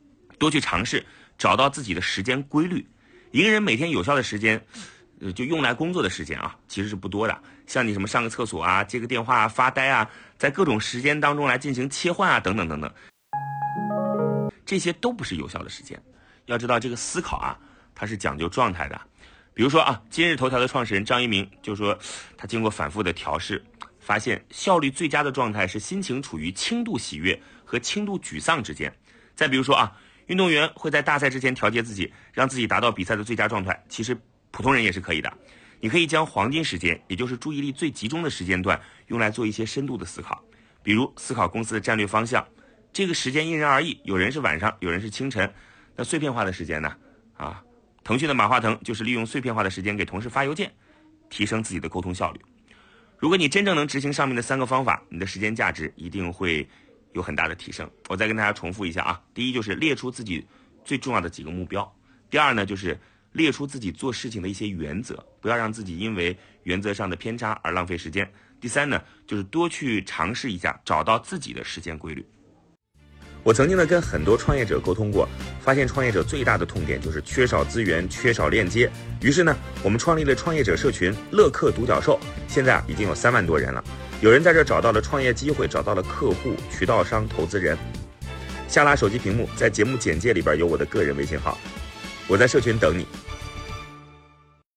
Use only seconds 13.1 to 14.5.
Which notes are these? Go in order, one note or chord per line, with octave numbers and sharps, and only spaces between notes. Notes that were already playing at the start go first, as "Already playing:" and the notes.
C#3 G#5
G#5
F3 G#3
D#5
C#5
D#5
G#4
C#3 A#4